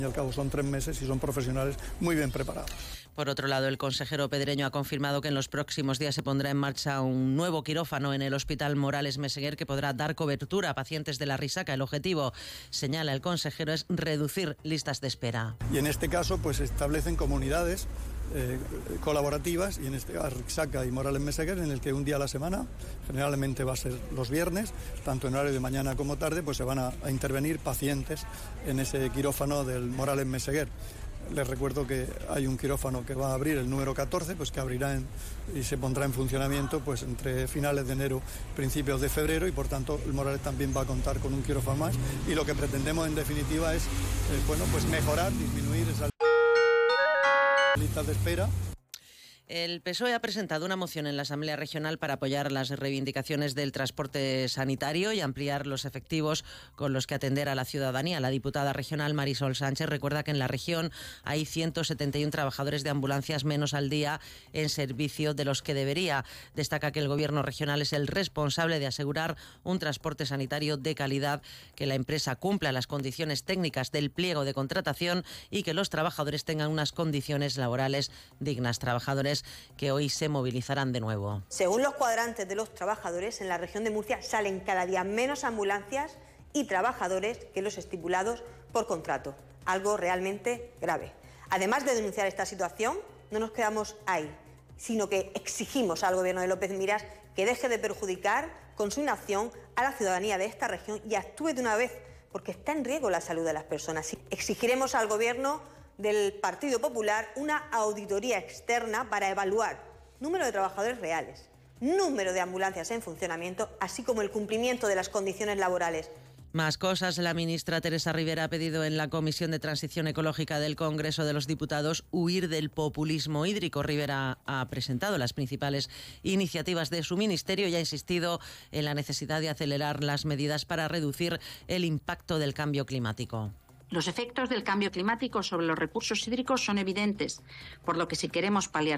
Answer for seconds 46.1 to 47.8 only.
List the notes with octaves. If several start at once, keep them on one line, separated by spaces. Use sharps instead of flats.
A#4 G#5 D#6 A#6
F#6 A#6 C#7 F7
B4 A#5 D#6 F#6
C#5
D#5
C#5
G#5 C#6 F6 B6
F#6 C#7 F#7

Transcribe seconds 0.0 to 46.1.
y al cabo son tres meses y son profesionales muy bien preparados. Por otro lado, el consejero Pedreño ha confirmado que en los próximos días se pondrá en marcha un nuevo quirófano en el Hospital Morales Meseguer que podrá dar cobertura a pacientes de la risaca. El objetivo, señala el consejero, es reducir listas de espera. Y en este caso, pues establecen comunidades eh, colaborativas y en este Risaca y Morales Meseguer en el que un día a la semana, generalmente va a ser los viernes, tanto en horario de mañana como tarde, pues se van a intervenir pacientes en ese quirófano del Morales Meseguer. Les recuerdo que hay un quirófano que va a abrir, el número 14, pues que abrirá y se pondrá en funcionamiento pues entre finales de enero, principios de febrero y por tanto el Morales también va a contar con un quirófano más. Y lo que pretendemos en definitiva es eh, bueno, pues mejorar, disminuir esas